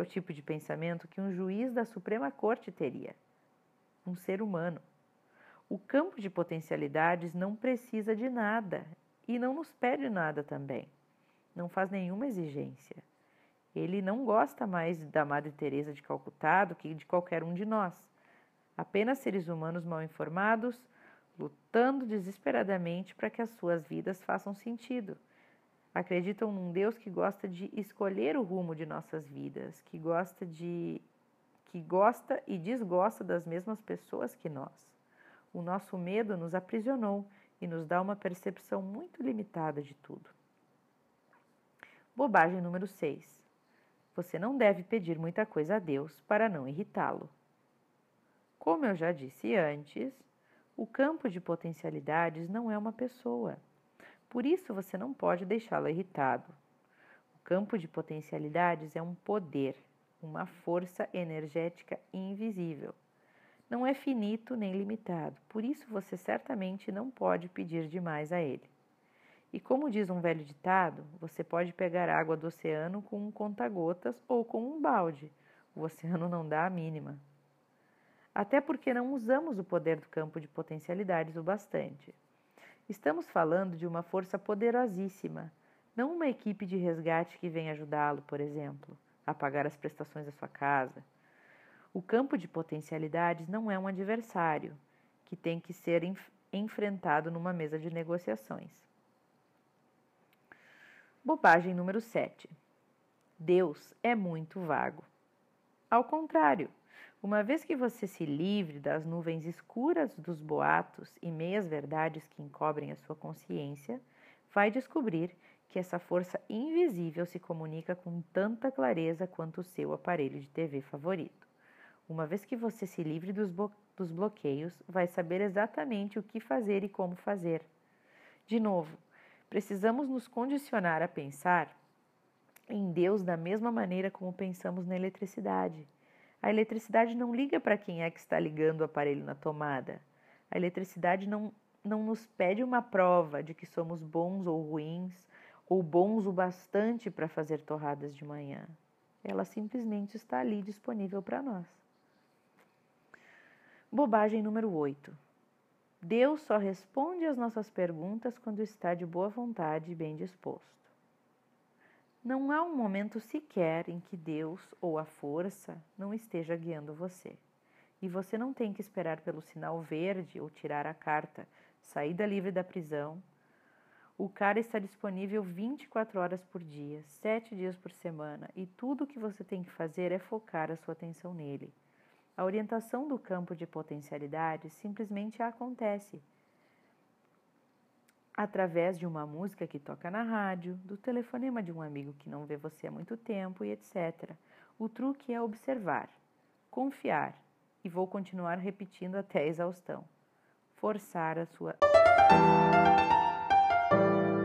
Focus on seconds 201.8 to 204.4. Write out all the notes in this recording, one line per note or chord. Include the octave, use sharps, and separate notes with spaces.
D5
E5
F5
G5
E2 E3 G3 A5
F5
G5
A5
A#5
G5
F5
A2 E3 G3 D5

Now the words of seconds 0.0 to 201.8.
tipo de pensamento que um juiz da Suprema Corte teria. Um ser humano. O campo de potencialidades não precisa de nada e não nos pede nada também. Não faz nenhuma exigência. Ele não gosta mais da Madre Teresa de Calcutá do que de qualquer um de nós. Apenas seres humanos mal informados lutando desesperadamente para que as suas vidas façam sentido. Acreditam num Deus que gosta de escolher o rumo de nossas vidas, que gosta de que gosta e desgosta das mesmas pessoas que nós. O nosso medo nos aprisionou e nos dá uma percepção muito limitada de tudo. Bobagem número 6. Você não deve pedir muita coisa a Deus para não irritá-lo. Como eu já disse antes, o campo de potencialidades não é uma pessoa. Por isso você não pode deixá-lo irritado. O campo de potencialidades é um poder, uma força energética invisível. Não é finito nem limitado, por isso você certamente não pode pedir demais a ele. E como diz um velho ditado, você pode pegar água do oceano com um conta-gotas ou com um balde. O oceano não dá a mínima. Até porque não usamos o poder do campo de potencialidades o bastante. Estamos falando de uma força poderosíssima, não uma equipe de resgate que vem ajudá-lo, por exemplo, a pagar as prestações da sua casa. O campo de potencialidades não é um adversário que tem que ser enf enfrentado numa mesa de negociações. Bobagem número 7. Deus é muito vago. Ao contrário, uma vez que você se livre das nuvens escuras dos boatos e meias verdades que encobrem a sua consciência, vai descobrir que essa força invisível se comunica com tanta clareza quanto o seu aparelho de TV favorito. Uma vez que você se livre dos, dos bloqueios, vai saber exatamente o que fazer e como fazer. De novo, precisamos nos condicionar a pensar em Deus da mesma maneira como pensamos na eletricidade. A eletricidade não liga para quem é que está ligando o aparelho na tomada. A eletricidade não, não nos pede uma prova de que somos bons ou ruins, ou bons o bastante para fazer torradas de manhã. Ela simplesmente está ali disponível para nós. Bobagem número 8. Deus só responde às nossas perguntas quando está de boa vontade e bem disposto. Não há um momento sequer em que Deus ou a força não esteja guiando você. E você não tem que esperar pelo sinal verde ou tirar a carta, saída livre da prisão. O cara está disponível 24 horas por dia, 7 dias por semana, e tudo o que você tem que fazer é focar a sua atenção nele. A orientação do campo de potencialidade simplesmente acontece através de uma música que toca na rádio, do telefonema de um amigo que não vê você há muito tempo e etc. O truque é observar, confiar e vou continuar repetindo até a exaustão. Forçar a sua,